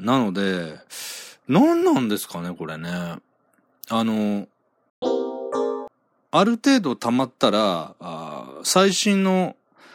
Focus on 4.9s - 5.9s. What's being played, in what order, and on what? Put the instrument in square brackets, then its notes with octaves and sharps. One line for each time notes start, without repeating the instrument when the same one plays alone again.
[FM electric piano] B3 C4 E4 G4 A#4
C4 G#4 A#4 C5 D5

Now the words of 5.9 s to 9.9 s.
ある程度溜まったら、あ最新の、